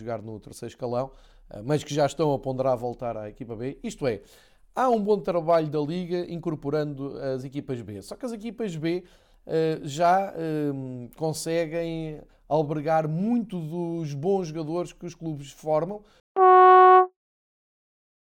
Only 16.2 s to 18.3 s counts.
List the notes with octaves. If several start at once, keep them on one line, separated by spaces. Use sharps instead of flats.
F#4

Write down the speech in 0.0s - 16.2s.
jogar no terceiro escalão, eh, mas que já estão a ponderar voltar à equipa B. Isto é, há um bom trabalho da Liga incorporando as equipas B. Só que as equipas B eh, já conseguem albergar muito dos bons jogadores que os clubes formam,